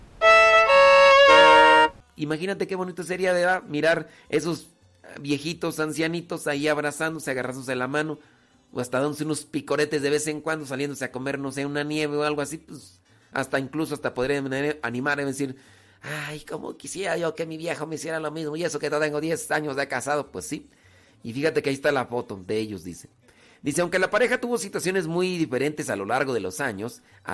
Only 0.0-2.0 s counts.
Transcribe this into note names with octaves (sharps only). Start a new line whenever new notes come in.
A4 E5
C#5 A5 A#5 E6
D#4 A#4 A#5